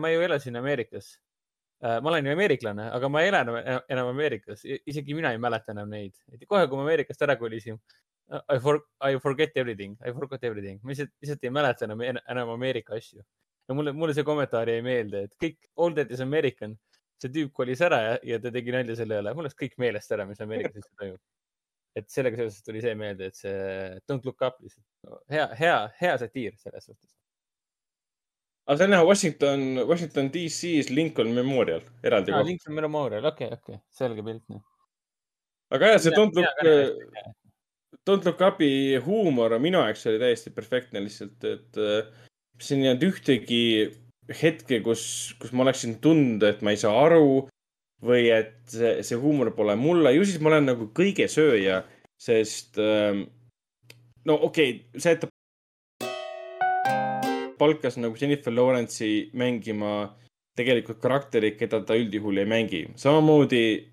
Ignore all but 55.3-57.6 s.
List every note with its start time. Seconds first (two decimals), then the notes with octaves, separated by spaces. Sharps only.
56.01 F#4 D#5 E5
56.61 F#5
56.85 C3 G#3 G5
57.23 C4 G4 A#4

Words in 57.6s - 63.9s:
palkas nagu Jennifer Lawrence'i mängima tegelikult karakterit, keda ta üldjuhul ei mängi. samamoodi